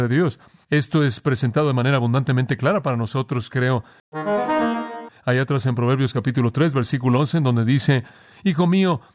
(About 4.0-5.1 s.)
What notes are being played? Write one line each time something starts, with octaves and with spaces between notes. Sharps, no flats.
D#3
G#3
B3
D#4
A#3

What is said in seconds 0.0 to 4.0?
de Dios. Esto es presentado de manera abundantemente clara para nosotros, creo.